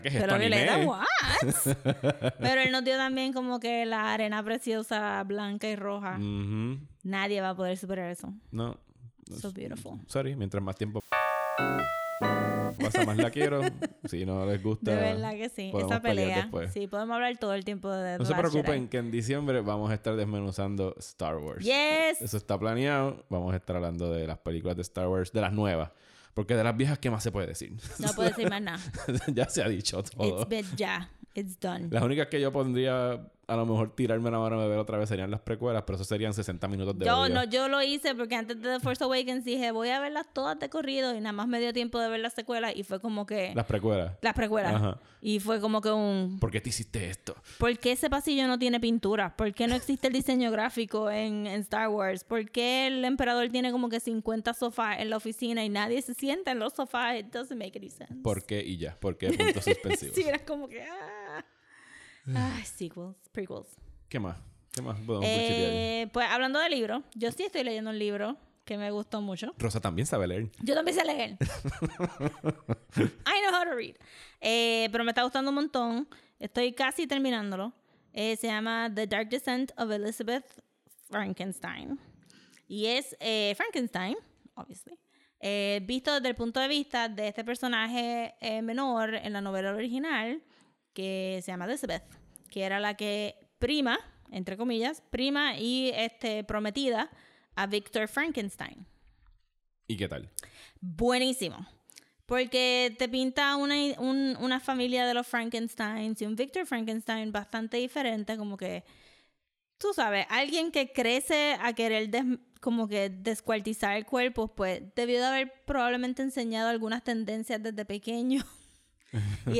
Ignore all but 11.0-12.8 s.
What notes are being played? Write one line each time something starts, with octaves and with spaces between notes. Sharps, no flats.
C#5 D#5 F#5 A5 D6
C2 C#3 F#4 F#5 E6
E5
A1 G#2 B3 B4 D5 B6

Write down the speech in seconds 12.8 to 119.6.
pasa, más la quiero. si no les gusta. De verdad que sí. Esa pelea. Sí, podemos hablar todo el tiempo de No se preocupen Jedi. que en diciembre vamos a estar desmenuzando Star Wars. Yes. Eso está planeado. Vamos a estar hablando de las películas de Star Wars, de las nuevas. Porque de las viejas, ¿qué más se puede decir? No puedo decir más nada. ya se ha dicho todo. It's been ya. It's done. Las únicas que yo pondría a lo mejor tirarme la mano de ver otra vez serían las precuelas, pero eso serían 60 minutos de Yo odio. no, yo lo hice porque antes de The Force Awakens dije, voy a verlas todas de corrido y nada más me dio tiempo de ver las secuelas y fue como que Las precuelas. las precuelas. Ajá. Y fue como que un ¿Por qué te hiciste esto? ¿Por qué ese pasillo no tiene pintura? ¿Por qué no existe el diseño gráfico en, en Star Wars? ¿Por qué el emperador tiene como que 50 sofás en la oficina y nadie se sienta en los sofás? It doesn't make any sense. ¿Por qué y ya? ¿Por qué puntos suspensivos? sí, era como que ah. Ay, sequels, prequels. ¿Qué más? ¿Qué más podemos? Eh, pues hablando de libros, yo sí estoy leyendo un libro que me gustó mucho. Rosa también sabe leer. Yo también sé leer. I know how to read. Eh, pero me está gustando un montón. Estoy casi terminándolo. Eh, se llama The Dark Descent of Elizabeth Frankenstein. Y es eh, Frankenstein, obviously. eh, visto desde el punto de vista de este personaje eh, menor en la novela original, que se llama Elizabeth, que era la que prima, entre comillas, prima y este, prometida a Victor Frankenstein. ¿Y qué tal? Buenísimo. Porque te pinta una, un- una familia de los Frankensteins y un Victor Frankenstein bastante diferente, como que, tú sabes, alguien que crece a querer des- como que descuartizar el cuerpo, pues debió de haber probablemente enseñado algunas tendencias desde pequeño. y